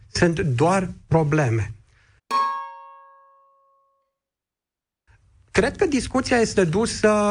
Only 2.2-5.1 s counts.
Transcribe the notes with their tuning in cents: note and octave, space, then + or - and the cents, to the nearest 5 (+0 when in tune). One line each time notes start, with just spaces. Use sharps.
C#5 -20 A#5 +0 C#6 -20